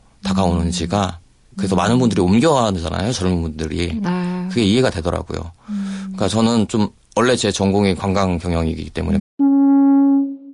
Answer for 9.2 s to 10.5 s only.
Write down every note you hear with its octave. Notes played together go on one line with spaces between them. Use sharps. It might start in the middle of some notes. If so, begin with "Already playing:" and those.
C#4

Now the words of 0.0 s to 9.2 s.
다가오는지가 그래서 많은 분들이 옮겨가잖아요. 젊은 분들이 네. 그게 이해가 되더라고요. 그러니까 저는 좀 원래 제 전공이 관광 경영이기 때문에 음.